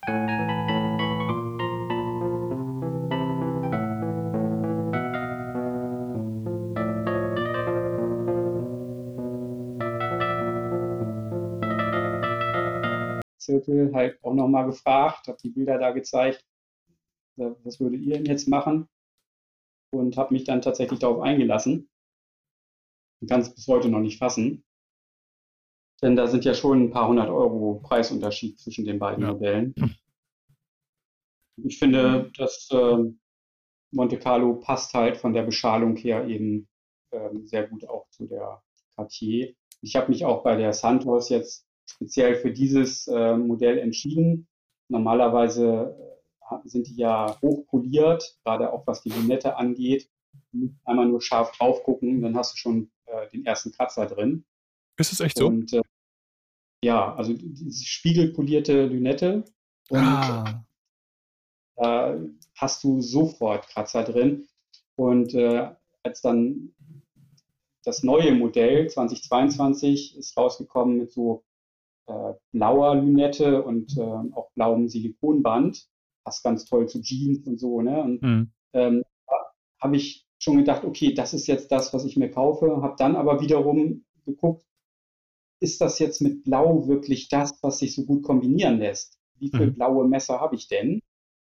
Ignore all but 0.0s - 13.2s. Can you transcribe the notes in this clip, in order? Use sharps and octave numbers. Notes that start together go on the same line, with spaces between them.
G5
A2 F#5 G#5
G#5 A#5
E3
A5 B5
A2 A5 B5
E3 B5 C#6
C#6
A#2 C6 D6
F3 A#5 C6
A#2 A5 B5
F3
C3
E3
C3 A5 B5
E3
G5
A2 E5 F#5
E3
A2
E3
B2 E5 F#5
D#5 F5
B2
A2
F3
A2 D5 E5
F3 C#5 D#5
A#2 D5
D#5
C5 D5
F3
A#2
F3
B2
B2
A#2 D5 E5
E5 F#5
F3
D5 E5
A#2
F3
A2
F3
A2 E5
D#5
D5 E5
F3 D#5 F5
A#2 D5 E5
E5
F3 D#5 F5
A#2 D#5 F5